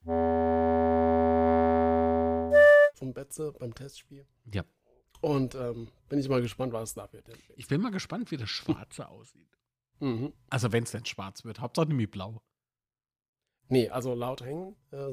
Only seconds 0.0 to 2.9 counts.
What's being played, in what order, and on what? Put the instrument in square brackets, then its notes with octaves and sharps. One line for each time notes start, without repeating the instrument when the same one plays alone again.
[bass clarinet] E2
[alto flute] D5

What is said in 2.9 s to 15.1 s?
vom Betze, beim Testspiel. Ja. Und ähm, bin ich mal gespannt, was da wird. Ich bin mal gespannt, wie das Schwarze aussieht. Mhm. Also wenn es denn schwarz wird. Hauptsache nämlich blau. Nee, also laut hängen äh,